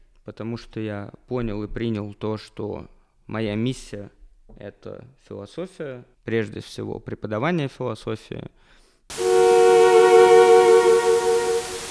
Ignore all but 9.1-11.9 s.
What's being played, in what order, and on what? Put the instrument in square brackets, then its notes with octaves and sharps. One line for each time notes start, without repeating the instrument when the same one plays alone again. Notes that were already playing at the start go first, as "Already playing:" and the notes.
[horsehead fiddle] F#4 A#4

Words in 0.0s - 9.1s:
потому что я понял и принял то, что моя миссия— это философия, прежде всего преподавание философии—